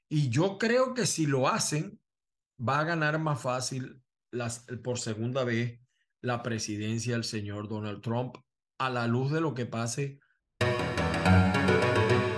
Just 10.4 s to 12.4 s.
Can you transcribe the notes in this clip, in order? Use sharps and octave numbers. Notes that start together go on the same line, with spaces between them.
B2
E2
E2
E2
F#2
C#3
B2 D3
B2
A2
B2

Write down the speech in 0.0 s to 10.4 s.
y yo creo que si lo hacen, va a ganar más fácil las, por segunda vez la presidencia del señor Donald Trump a la luz de lo que pase,